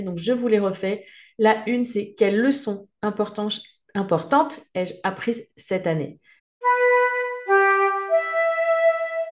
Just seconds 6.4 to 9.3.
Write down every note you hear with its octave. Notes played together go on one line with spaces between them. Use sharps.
B4
G4
E5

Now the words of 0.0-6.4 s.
Donc, je vous les refais. La une, c'est quelles leçons importantes, ai-je apprises cette année?